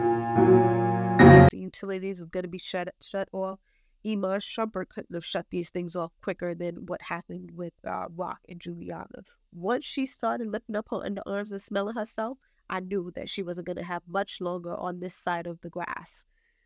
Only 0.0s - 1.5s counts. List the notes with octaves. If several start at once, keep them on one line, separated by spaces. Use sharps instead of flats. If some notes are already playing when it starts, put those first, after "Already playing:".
Already playing: A#2
A#2 F#3
F2 C#3 F#3 A#6